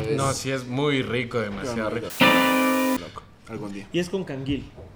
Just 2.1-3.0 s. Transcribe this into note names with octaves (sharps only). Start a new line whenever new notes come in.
C4 D#4 A4 B4 D5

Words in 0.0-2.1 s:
Es... No, sí es muy rico, demasiado rico.